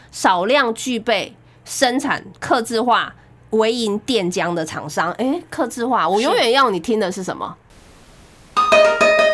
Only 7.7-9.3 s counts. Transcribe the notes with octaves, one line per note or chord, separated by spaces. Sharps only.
D#6
D#5
A#4
D#5
D#5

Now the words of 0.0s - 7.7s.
少量具备生产客制化微银电浆的厂商。哎，客制化，我永远要你听的是什么？